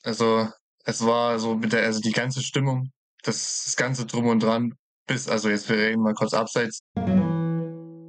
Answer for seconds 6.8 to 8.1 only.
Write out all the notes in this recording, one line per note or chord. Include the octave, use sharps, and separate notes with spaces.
A#3
F#3
E3